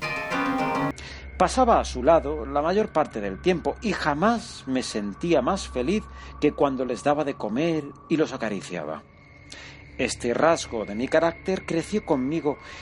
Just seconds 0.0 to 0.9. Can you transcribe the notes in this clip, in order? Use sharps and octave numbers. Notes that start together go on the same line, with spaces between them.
F4 D5 D#5 G#5 A5
A4
B3 C#4 F4 G4 C5
C4
D#3 F3 G#3 D4
D3 C#4